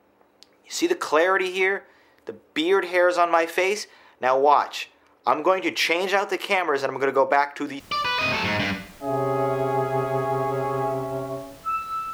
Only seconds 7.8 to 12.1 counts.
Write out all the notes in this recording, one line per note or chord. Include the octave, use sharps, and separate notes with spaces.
D5
B4
C3 D#5
F#3 A4
G#2
G2
C3 C#4 G#4 E5
E6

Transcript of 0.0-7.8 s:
You see the clarity here? The beard hairs on my face? Now watch. I'm going to change out the cameras and I'm going to go back to the